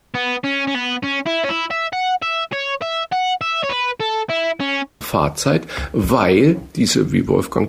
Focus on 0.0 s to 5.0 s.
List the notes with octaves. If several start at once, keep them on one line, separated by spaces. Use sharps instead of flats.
B3
C#4
C#4
B3
C#4
E4
C#4
E4
E5
F#5
E5
C#5
E5
F#5
E5
C#5
B4
A4
E4
C#4